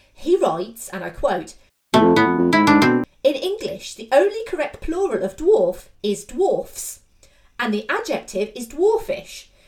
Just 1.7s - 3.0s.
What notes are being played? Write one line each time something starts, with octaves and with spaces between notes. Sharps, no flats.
B2 A3
E2
F2
A2 B3
F2
F2
G#2 E4
G#2 D4
B2 C4